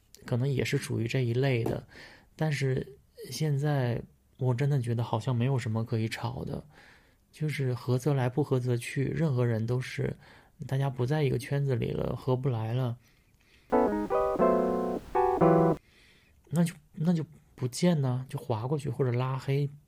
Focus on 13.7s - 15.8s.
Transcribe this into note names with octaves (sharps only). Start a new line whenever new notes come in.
B3 C#4 E4 A4 B4
G#3 D#4
G4 B4 C#5 D#5
F#3 A3 B3 F4 C5 E5
F#4 G4 B4 F#5 G#5 A5
E3 F#3 F4 G4 B4